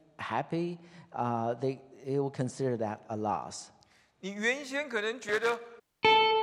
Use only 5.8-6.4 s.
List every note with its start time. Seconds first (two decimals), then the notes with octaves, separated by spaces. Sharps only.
6.05 A4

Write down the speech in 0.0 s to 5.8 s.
happy, uh, they, he would consider that a loss. 你原先可能觉得